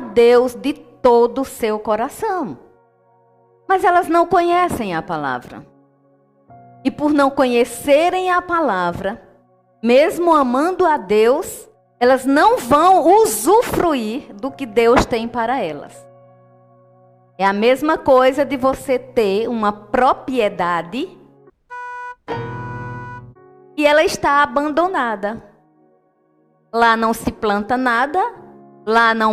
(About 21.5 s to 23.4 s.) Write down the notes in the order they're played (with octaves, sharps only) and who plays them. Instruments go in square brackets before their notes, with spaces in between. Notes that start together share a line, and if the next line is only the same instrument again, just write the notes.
[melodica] B4
[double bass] G#1 B2 [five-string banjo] E3 A#4 A#5 [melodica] B4